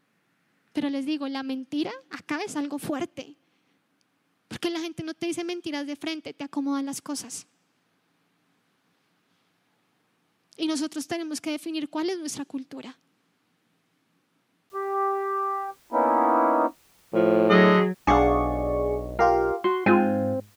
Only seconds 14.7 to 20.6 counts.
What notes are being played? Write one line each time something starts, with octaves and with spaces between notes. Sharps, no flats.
G4
A#3 B3 C#4 D#4 E4
A2 F3
D3 F#3 G#4 D#5
B1 D4 G#4 D5 F5 F#5 C#6
F4 G4 A#4 F5
F#4 C6
G#2 C4 F4 G#5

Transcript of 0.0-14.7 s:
Pero les digo, la mentira acá es algo fuerte. Porque la gente no te dice mentiras de frente, te acomodan las cosas. Y nosotros tenemos que definir cuál es nuestra cultura.